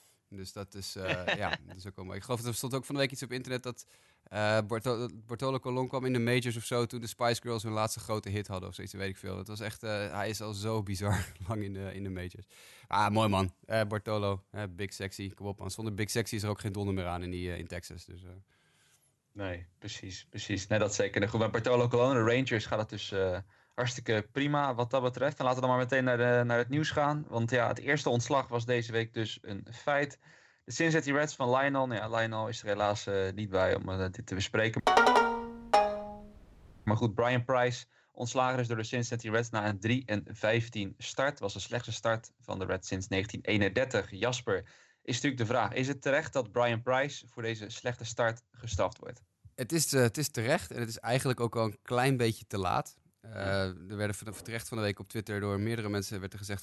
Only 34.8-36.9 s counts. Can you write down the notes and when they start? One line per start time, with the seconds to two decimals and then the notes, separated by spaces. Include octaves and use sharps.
34.87 F#3 F#4
34.97 A#3 A#4
35.06 B3 B4
35.16 A#3 A#4
35.74 G#3 G#4